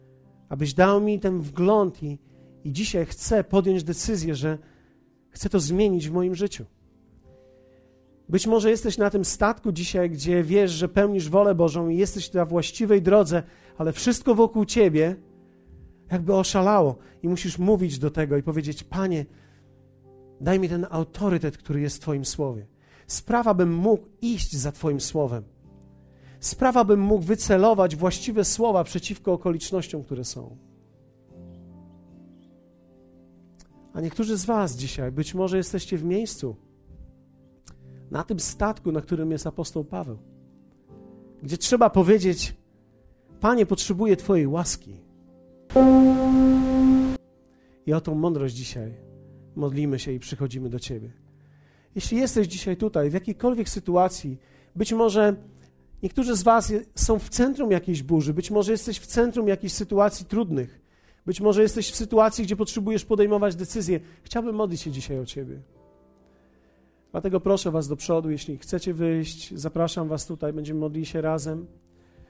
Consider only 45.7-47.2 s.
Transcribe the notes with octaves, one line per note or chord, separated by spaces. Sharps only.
C4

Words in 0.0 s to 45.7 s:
abyś dał mi ten wgląd i, i dzisiaj chcę podjąć decyzję, że chcę to zmienić w moim życiu. Być może jesteś na tym statku dzisiaj, gdzie wiesz, że pełnisz wolę Bożą i jesteś na właściwej drodze, ale wszystko wokół ciebie jakby oszalało i musisz mówić do tego i powiedzieć: Panie, daj mi ten autorytet, który jest w Twoim słowie. Sprawa, bym mógł iść za Twoim słowem. Sprawa, bym mógł wycelować właściwe słowa przeciwko okolicznościom, które są. A niektórzy z Was dzisiaj być może jesteście w miejscu, na tym statku, na którym jest apostoł Paweł, gdzie trzeba powiedzieć: Panie, potrzebuję Twojej łaski.